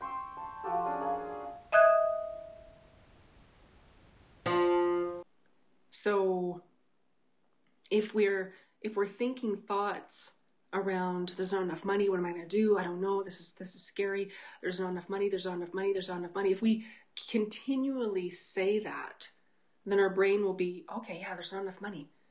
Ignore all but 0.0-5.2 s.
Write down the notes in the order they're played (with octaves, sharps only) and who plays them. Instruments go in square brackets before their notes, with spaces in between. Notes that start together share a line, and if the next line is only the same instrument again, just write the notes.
[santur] G5 C6 C#6 E6
A5
F3 F#4 G4 A4
C#4 D4 G#4
A#3 G#4
[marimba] D#5 E5 D#6 F#6 G#6
[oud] F3